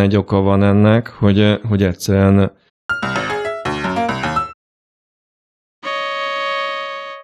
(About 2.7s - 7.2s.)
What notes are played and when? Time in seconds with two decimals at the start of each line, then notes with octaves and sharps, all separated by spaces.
2.89 F6
3.03 C2
3.16 G#1
3.30 G#4
3.45 E5
3.65 D2
3.84 F#2
3.96 A#3
4.09 C2
4.23 D#2
4.36 E6
5.84 C#5 D#5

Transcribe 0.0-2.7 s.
egy oka van ennek, hogy, hogy egyszerűen